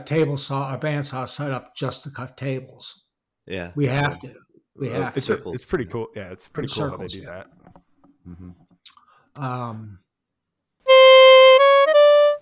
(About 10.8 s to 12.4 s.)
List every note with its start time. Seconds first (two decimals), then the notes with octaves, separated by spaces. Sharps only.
10.88 C5
11.59 C#5
11.86 D#5
11.94 D5